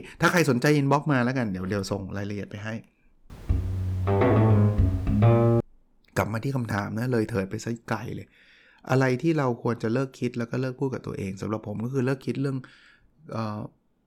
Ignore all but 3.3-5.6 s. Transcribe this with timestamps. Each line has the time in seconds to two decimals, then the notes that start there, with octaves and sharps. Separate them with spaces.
3.49 F#2
4.07 G2
4.21 B2
4.31 G#2
4.36 A2
4.50 G#2
4.78 F#2
5.07 G#2
5.22 A#2